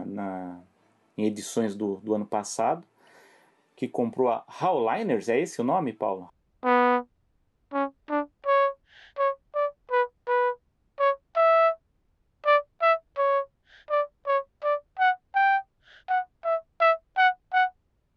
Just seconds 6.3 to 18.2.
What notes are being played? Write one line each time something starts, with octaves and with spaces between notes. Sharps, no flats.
B3
C#4
D4
C#5
C#5
D5
B4
B4
C#5
E5
D5
E5
C#5
D5
C#5
D5
F#5
G5
F#5
E5
E5
F#5
F#5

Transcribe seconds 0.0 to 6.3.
na em edições do, do ano passado que comprou a Howliners, é esse o nome, Paulo?